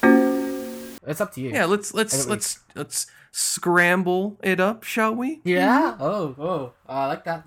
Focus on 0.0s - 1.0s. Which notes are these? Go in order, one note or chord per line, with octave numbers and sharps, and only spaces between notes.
A#3 C#4 F4 F#4 C5